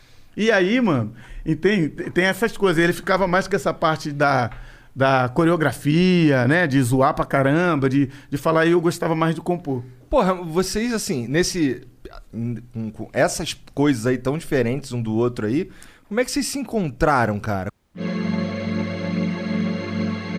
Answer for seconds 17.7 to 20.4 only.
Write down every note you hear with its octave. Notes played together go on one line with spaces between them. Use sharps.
G2 F3 A3 C#5 C7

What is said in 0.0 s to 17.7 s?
E aí, mano, entende? tem essas coisas. Ele ficava mais com essa parte da, da coreografia, né? De zoar pra caramba, de, de falar. E eu gostava mais de compor. Porra, vocês, assim, nesse. Com, essas coisas aí tão diferentes um do outro aí. Como é que vocês se encontraram, cara?